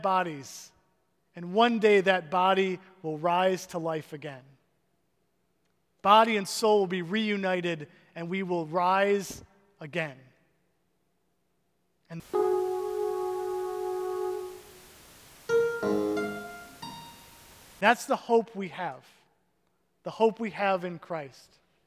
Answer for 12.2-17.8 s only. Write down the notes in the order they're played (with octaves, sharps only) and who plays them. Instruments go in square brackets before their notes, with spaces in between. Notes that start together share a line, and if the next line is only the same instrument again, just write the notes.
[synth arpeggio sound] F#4 G#4
[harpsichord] A#4
G#2
F5
A#5